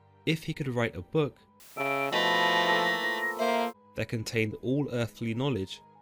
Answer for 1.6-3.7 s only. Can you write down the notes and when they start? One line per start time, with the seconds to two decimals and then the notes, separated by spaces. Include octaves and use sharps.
1.77 C#3 E5 A5 D7
2.12 B2 E3 F3 A3 B4 A#6
2.65 E3 A#3 A4
3.03 F3
3.38 A#3 C5 E5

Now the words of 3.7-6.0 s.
that contained all earthly knowledge